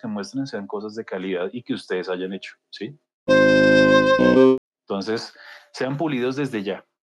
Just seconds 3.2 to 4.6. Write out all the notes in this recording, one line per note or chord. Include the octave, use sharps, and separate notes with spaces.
G#1 C5
B1
C3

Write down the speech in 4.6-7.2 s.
Entonces, sean pulidos desde ya,